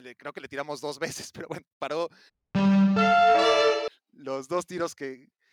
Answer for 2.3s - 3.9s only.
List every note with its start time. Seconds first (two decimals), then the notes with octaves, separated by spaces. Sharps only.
2.55 G3 D5
2.97 A4 F5
3.35 E4 D5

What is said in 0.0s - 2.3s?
creo que le tiramos dos veces, pero bueno, paró